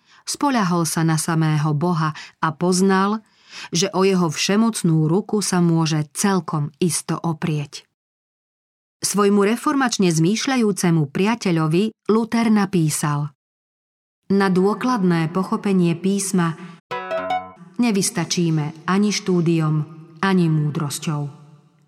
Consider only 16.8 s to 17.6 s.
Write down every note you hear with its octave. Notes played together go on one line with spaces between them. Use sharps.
F#3 B4
E5
F#2
F#5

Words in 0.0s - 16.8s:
spoľahol sa na samého Boha a poznal, že o jeho všemocnú ruku sa môže celkom isto oprieť. Svojmu reformačne zmýšľajúcemu priateľovi Luther napísal Na dôkladné pochopenie písma